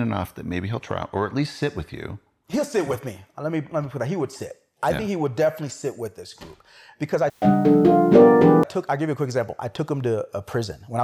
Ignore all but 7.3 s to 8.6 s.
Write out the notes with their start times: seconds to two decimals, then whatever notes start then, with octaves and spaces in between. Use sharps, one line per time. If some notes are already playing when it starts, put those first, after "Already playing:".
7.42 C#3 G3 D4 D#5 F#5
7.65 F3 D4 A4
7.85 F4
8.11 G3 B3 F4 G4 A#4 D5
8.41 E3 F#3 D4 G4 G#4 B4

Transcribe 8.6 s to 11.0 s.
took. I'll give you a quick example. I took them to a prison when I